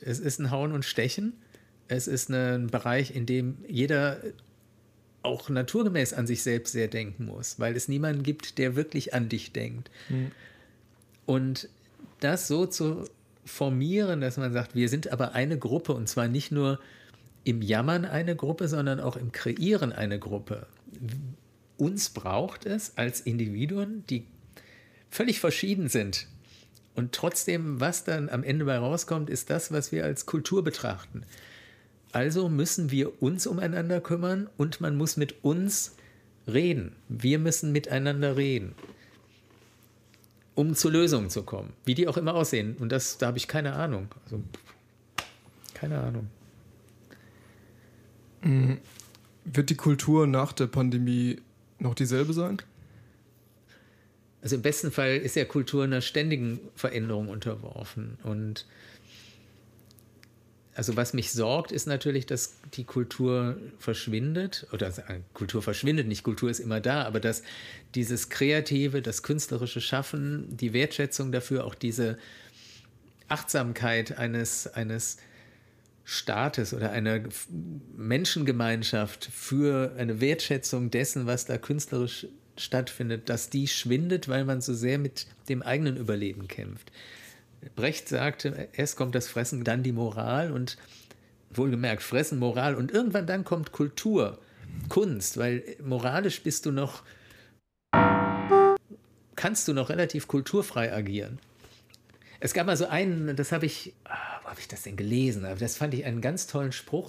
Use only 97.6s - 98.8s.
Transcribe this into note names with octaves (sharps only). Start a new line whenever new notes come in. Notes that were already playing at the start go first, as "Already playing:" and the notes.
A1 G2
G4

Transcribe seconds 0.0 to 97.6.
Es ist ein Hauen und Stechen. Es ist ein Bereich, in dem jeder auch naturgemäß an sich selbst sehr denken muss, weil es niemanden gibt, der wirklich an dich denkt. Mhm. Und das so zu formieren, dass man sagt, wir sind aber eine Gruppe und zwar nicht nur im Jammern eine Gruppe, sondern auch im Kreieren eine Gruppe. Uns braucht es als Individuen, die völlig verschieden sind. Und trotzdem, was dann am Ende bei rauskommt, ist das, was wir als Kultur betrachten. Also müssen wir uns umeinander kümmern und man muss mit uns reden. Wir müssen miteinander reden, um zu Lösungen zu kommen, wie die auch immer aussehen. Und das, da habe ich keine Ahnung. Also, keine Ahnung. Mhm. Wird die Kultur nach der Pandemie noch dieselbe sein? Also im besten Fall ist ja Kultur einer ständigen Veränderung unterworfen. Und also was mich sorgt, ist natürlich, dass die Kultur verschwindet. Oder äh, Kultur verschwindet, nicht Kultur ist immer da, aber dass dieses Kreative, das künstlerische Schaffen, die Wertschätzung dafür, auch diese Achtsamkeit eines, eines Staates oder einer Menschengemeinschaft für eine Wertschätzung dessen, was da künstlerisch stattfindet, dass die schwindet, weil man so sehr mit dem eigenen Überleben kämpft. Brecht sagte, erst kommt das Fressen, dann die Moral und wohlgemerkt Fressen, Moral und irgendwann dann kommt Kultur, Kunst, weil moralisch bist du noch,